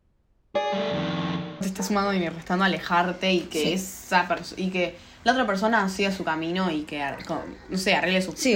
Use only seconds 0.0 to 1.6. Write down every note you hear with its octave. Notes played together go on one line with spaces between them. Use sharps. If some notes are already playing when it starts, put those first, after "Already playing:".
G#4 D5
G3 A3
F2 D#3